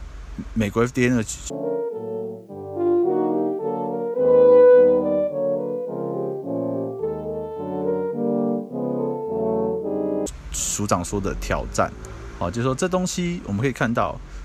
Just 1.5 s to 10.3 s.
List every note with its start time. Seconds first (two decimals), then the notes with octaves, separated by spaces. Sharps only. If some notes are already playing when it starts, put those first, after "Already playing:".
Already playing: D3 F3 A3 C#4
1.62 A#4
1.90 A2 F#3 A#3 A4
2.47 G2 D3 G3
2.75 F4
3.03 D3 F#3 A#3 D#4 F#4
3.31 G4
3.59 D3 F#3 A#3 A4
3.89 A#4
4.16 D#2 D#3 G#3 C4 B4
4.73 D#2 D#3 G3 B3 D#4
5.01 D5
5.29 D3 F#3 A#3 C#5
5.58 B4
5.86 C#3 F3 G#3 C4 A#4
6.14 G4
6.43 A#2 F3 A3 C#4
6.72 G4
7.00 D#2 D#3 G#3 A4
7.28 A4
7.57 F#2 D3 F#3 A3
7.85 A#4
8.12 D3 G3 A#3
8.70 C#3 F3 G#3 B3
8.97 A4
9.26 E2 C#3 F#3 A3
9.83 F#2 D3 G3 C4 D#4 G#4